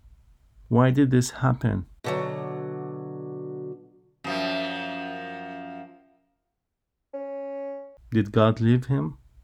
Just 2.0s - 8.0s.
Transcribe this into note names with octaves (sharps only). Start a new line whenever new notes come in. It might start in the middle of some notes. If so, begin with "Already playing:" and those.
B2 D3 F#3
F#2 F3
C#4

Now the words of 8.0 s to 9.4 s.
Did God leave him?